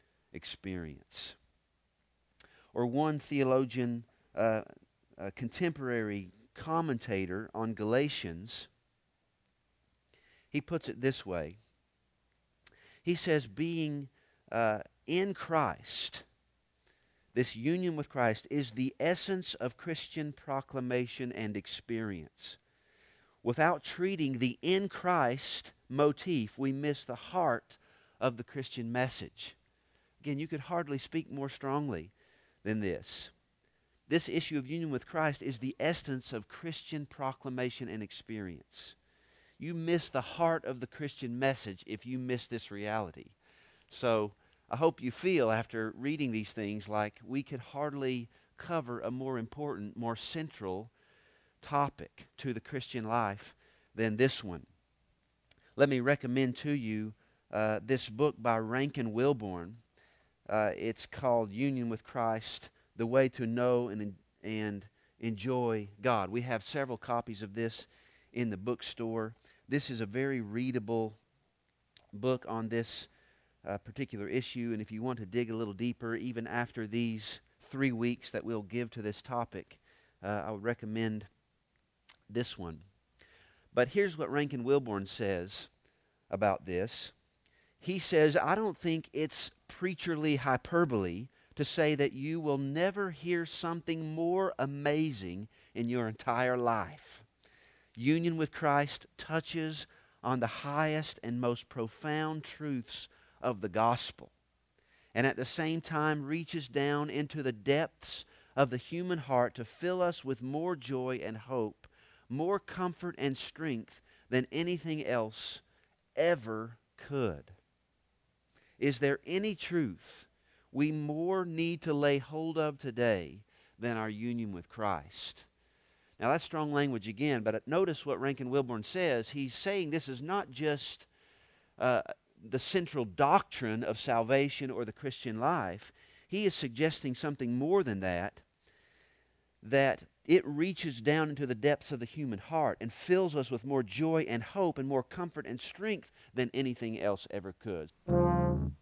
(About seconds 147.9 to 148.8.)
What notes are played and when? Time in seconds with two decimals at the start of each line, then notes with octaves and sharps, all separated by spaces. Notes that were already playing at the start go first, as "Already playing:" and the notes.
148.09 D#2 C#3 F3 G3